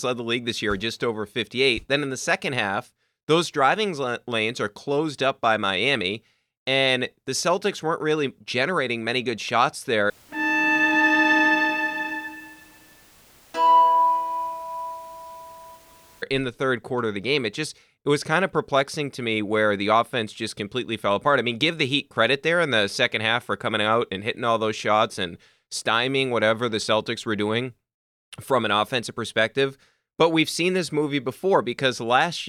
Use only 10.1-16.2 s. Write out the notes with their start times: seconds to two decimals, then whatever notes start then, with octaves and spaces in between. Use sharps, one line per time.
10.33 D#4 A5
13.54 E4 B4